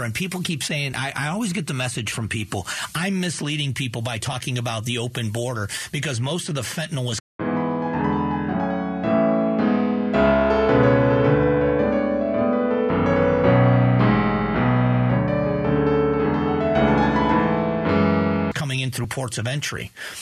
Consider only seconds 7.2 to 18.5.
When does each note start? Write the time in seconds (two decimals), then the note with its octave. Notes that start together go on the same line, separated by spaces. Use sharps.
7.39 G#2 E3 B3
7.57 B5
7.82 G#5
7.93 E2 D3 G#3 A5
8.04 B5
8.13 A5
8.31 G#5
8.48 A2 F#3 C#4 F#5
8.60 G#5
8.70 F#5
9.03 A2 E3 A3 C#4 E5
9.59 G#2 G#3 B3
10.13 C#2 C#3 G#3 E5
10.50 A4
10.69 C#2 B2 G#3 C#4 B4
10.83 C#5
10.96 B4
11.10 A4
11.24 D2 D3 A3 B4
11.43 B4
11.61 C#5
11.79 A2 G#3 B3 D4 D5
11.92 C#5
12.06 D5
12.21 E5
12.34 A2 G#3 B3 D5
12.53 B4
12.71 A4
12.89 G#1 F#2 E3 B3 A4
13.06 C#5
13.16 B4
13.44 B1 B2 F#3 C#4 C#5
13.99 A1 G#2 G#3
14.54 B1 B2 F#3
15.09 D2 D3 F#3 C#5
15.28 D5
15.46 G#4
15.64 D2 D3 F#3 C#4 A4
15.76 G#4
15.86 A4
16.14 A4
16.20 E2 D3 G#3 G#4
16.34 A4
16.48 F#5
16.60 E5
16.75 C#2 C#3 E3 A3 D4 F#5
16.88 A5
16.98 G#5
17.02 A5
17.16 B5
17.29 G#2 E3 A3 A5
17.85 F#2 E3 G#3